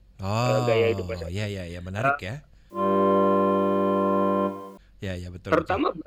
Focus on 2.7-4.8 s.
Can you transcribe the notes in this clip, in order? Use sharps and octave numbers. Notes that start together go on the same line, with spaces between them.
G2 G3 F4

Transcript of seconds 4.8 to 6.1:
Ya, ya betul. Terutama betul.